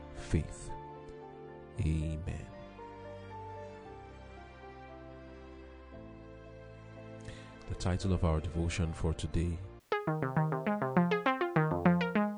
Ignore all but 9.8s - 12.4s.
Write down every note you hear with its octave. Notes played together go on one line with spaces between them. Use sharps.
G#4
D#3
C3
D#3
C3
G#3
C3
F3
G#4
C4
F4
D#3
F2
F3
A#4
G#3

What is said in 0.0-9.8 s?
faith. Amen. The title of our devotion for today